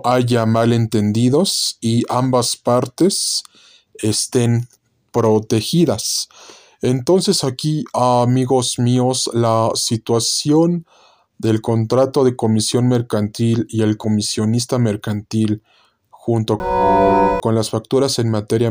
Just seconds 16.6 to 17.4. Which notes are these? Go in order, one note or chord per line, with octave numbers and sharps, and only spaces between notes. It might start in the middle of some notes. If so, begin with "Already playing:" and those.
Already playing: F#3 B4
G2
F#3